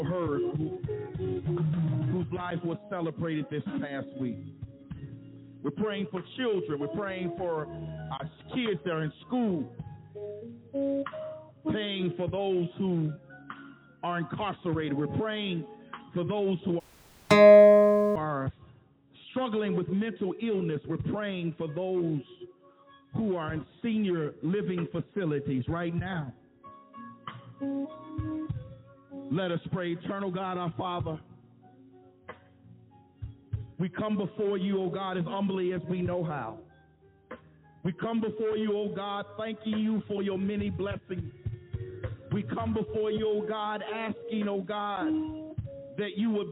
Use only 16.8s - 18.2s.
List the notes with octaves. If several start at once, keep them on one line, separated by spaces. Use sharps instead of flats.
G#3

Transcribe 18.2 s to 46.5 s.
are struggling with mental illness. We're praying for those who are in senior living facilities right now. Let us pray. Eternal God, our Father, we come before you, O God, as humbly as we know how. We come before you, O God, thanking you for your many blessings. We come before you, O God, asking, O God, that you would